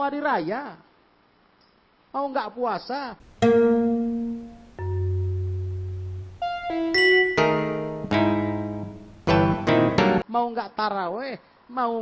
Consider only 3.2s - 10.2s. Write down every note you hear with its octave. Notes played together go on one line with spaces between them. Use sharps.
A#3
F#2
F5
E4
F#4 B6 F#7
D#3 A3 G#4 A#4
G#2 D#4 E4
G1 E3 B4 C#5 G5 A5
A#2 D#3 C4 D#4 E4
F#3 G3 A#3 D4 A4 A#4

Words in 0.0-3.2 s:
hari raya. Mau nggak puasa,